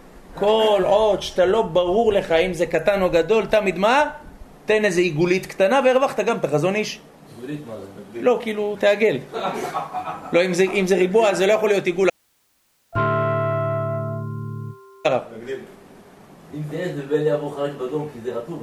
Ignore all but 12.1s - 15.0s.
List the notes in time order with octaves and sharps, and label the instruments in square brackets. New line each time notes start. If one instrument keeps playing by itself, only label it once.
[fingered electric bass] A2 D3 A3 [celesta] G4 C6 F6 [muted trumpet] E5